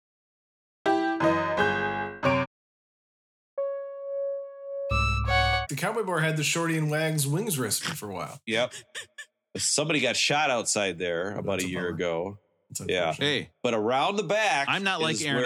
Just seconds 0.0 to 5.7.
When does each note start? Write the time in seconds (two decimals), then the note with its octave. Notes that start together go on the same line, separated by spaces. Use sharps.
0.86 E4 G4
1.20 F#2 E3 D#5
1.57 G1 G#4 G6
2.23 F#2 C3 C#5 D7
3.58 C#5
4.91 C2 G#2 D6 E6
5.26 C#5 F#5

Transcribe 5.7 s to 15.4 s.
The Cowboy Bar had the Shorty and Wags wings recipe for a while. Yep. Somebody got shot outside there about a a year bummer. ago. Yeah. hey, But around the back, I'm not like is Aaron.